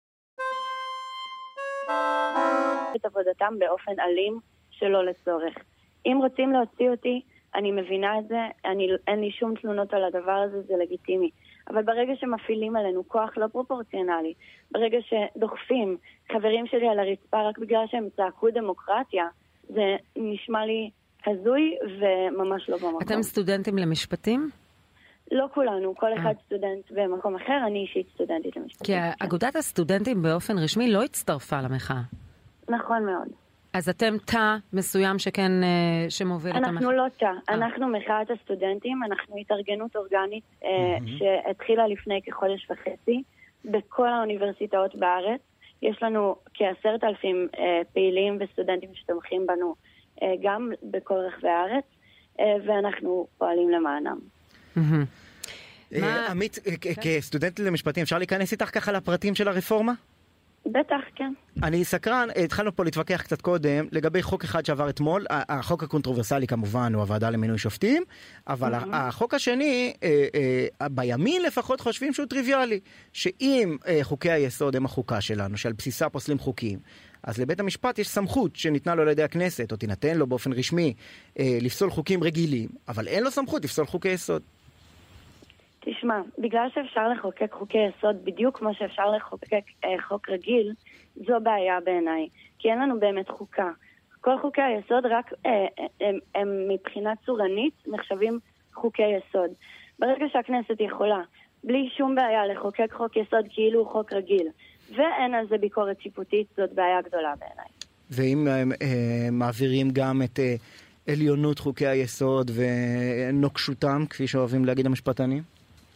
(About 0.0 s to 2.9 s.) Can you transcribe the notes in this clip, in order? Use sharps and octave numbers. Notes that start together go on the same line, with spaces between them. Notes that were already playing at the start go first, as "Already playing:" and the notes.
C5
C6
C#5
D4 C5 E5
C4 C#4 E4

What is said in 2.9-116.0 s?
את עבודתם באופן אלים שלא לצורך. אם רוצים להוציא אותי, אני מבינה את זה, אני, אין לי שום תלונות על הדבר הזה, זה לגיטימי. אבל ברגע שמפעילים עלינו כוח לא פרופורציונלי, ברגע שדוחפים חברים שלי על הרצפה רק בגלל שהם צעקו דמוקרטיה, זה נשמע לי הזוי וממש לא במקום. אתם סטודנטים למשפטים? לא כולנו, כל אחד אה. סטודנט במקום אחר, אני אישית סטודנטית למשפטים. כי. אגודת הסטודנטים באופן רשמי לא הצטרפה למחאה. נכון מאוד. אז אתם תא מסוים שכן, אה, שמוביל את המחאה. אנחנו לא תא, אה. אנחנו מחאת הסטודנטים, אנחנו התארגנות אורגנית אה, שהתחילה לפני כחודש וחצי בכל האוניברסיטאות בארץ. יש לנו כעשרת אלפים פעילים וסטודנטים שתומכים בנו גם בכל רחבי הארץ, ואנחנו פועלים למענם. עמית אה, כ- כסטודנט למשפטים אפשר להיכנס איתך ככה לפרטים של הרפורמה? בטח, כן. אני סקרן, התחלנו פה להתווכח קצת קודם לגבי חוק אחד שעבר אתמול, החוק הקונטרוברסלי כמובן הוא הוועדה למינוי שופטים, אבל ה- החוק השני, אה, אה, בימין לפחות חושבים שהוא טריוויאלי, שאם אה, חוקי היסוד הם החוקה שלנו, שעל בסיסה פוסלים חוקים, אז לבית המשפט יש סמכות שניתנה לו על ידי הכנסת, או תינתן לו באופן רשמי, לפסול חוקים רגילים, אבל אין לו סמכות לפסול חוקי יסוד. תשמע, בגלל שאפשר לחוקק חוקי יסוד בדיוק כמו שאפשר לחוקק אה, חוק רגיל, זו בעיה בעיניי. כי אין לנו באמת חוקה. כל חוקי היסוד רק אה, אה, הם, הם מבחינה צורנית נחשבים חוקי יסוד. ברגע שהכנסת יכולה, בלי שום בעיה, לחוקק חוק יסוד כאילו הוא חוק רגיל, ואין על זה ביקורת שיפוטית, זאת בעיה גדולה בעיניי. ואם הם אה, מעבירים גם את אה, עליונות חוקי היסוד ונוקשותם, כפי שאוהבים להגיד המשפטנים?